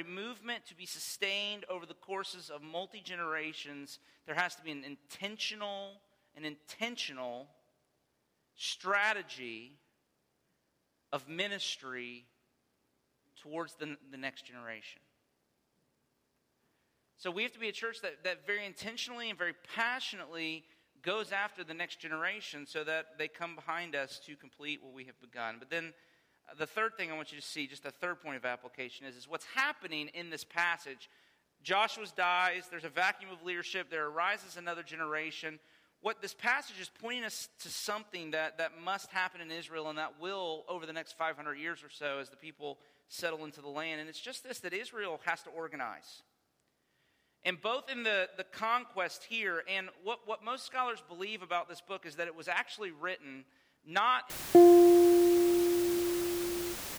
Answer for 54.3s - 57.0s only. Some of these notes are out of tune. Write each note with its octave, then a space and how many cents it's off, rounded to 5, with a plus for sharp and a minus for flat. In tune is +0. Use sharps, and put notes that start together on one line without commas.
F4 -5